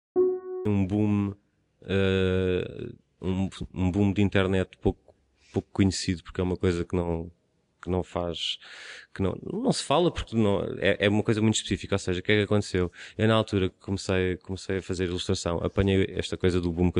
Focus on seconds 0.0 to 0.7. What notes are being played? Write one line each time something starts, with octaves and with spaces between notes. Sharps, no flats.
F#4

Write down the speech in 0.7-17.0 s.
um boom, eh, um, um boom de internet pouco, pouco conhecido, porque é uma coisa que não, que não faz, que não, não se fala porque não, é, é uma coisa muito específica, ou seja, o que é que aconteceu? Eu na altura que comecei, comecei a fazer ilustração, apanhei esta coisa do boom que